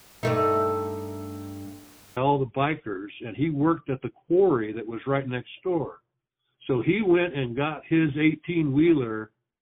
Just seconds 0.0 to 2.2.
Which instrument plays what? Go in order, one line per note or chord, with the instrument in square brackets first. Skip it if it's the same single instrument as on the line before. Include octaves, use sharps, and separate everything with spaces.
[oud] G2 A3 D#4